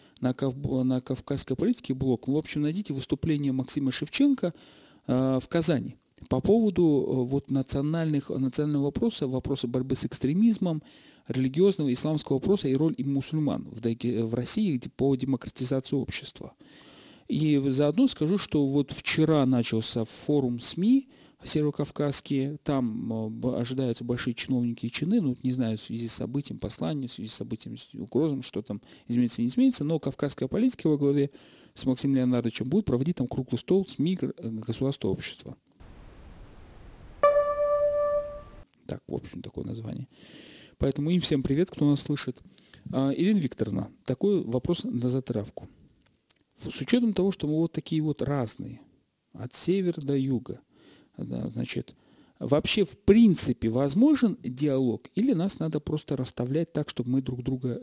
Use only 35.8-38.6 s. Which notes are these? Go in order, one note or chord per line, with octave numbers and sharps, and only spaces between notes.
D5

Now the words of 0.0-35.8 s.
на, Кав... на Кавказской политике блок. В общем, найдите выступление Максима Шевченко э, в Казани по поводу э, вот национальных, национального вопроса, вопроса борьбы с экстремизмом, религиозного исламского вопроса и роль мусульман в, в России по демократизации общества. И заодно скажу, что вот вчера начался форум СМИ северокавказские, там э, ожидаются большие чиновники и чины, ну, не знаю, в связи с событием послания, в связи с событием, с угрозом, что там изменится, не изменится, но кавказская политика во главе с Максимом Леонардовичем будет проводить там круглый стол СМИ государства общества.